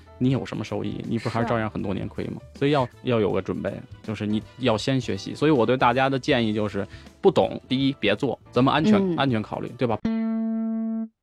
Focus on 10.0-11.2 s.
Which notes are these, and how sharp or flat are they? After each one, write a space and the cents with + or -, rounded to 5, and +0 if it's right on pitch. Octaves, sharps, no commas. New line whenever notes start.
A3 +30